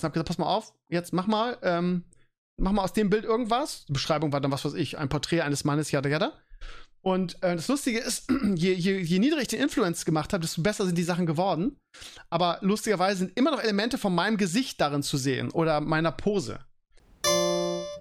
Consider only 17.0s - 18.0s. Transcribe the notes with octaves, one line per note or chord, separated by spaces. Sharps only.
F3 D5 C6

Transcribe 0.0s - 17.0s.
Hab gesagt, pass mal auf, jetzt mach mal, ähm, mach mal aus dem Bild irgendwas. Die Beschreibung war dann, was weiß ich, ein Porträt eines Mannes, jada, jada. Und äh, das Lustige ist, je, je, je niedrig ich den Influence gemacht habe, desto besser sind die Sachen geworden. Aber lustigerweise sind immer noch Elemente von meinem Gesicht darin zu sehen oder meiner Pose.